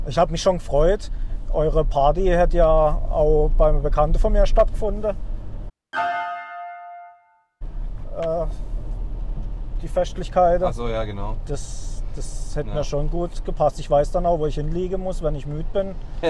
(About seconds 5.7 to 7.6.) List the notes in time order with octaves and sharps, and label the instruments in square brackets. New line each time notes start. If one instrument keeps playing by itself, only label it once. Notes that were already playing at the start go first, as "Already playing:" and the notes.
[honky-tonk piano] F5 A5 D#6 F#6 G6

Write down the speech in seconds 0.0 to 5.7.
Ich habe mich schon gefreut, eure Party hätte ja auch beim Bekannten von mir stattgefunden.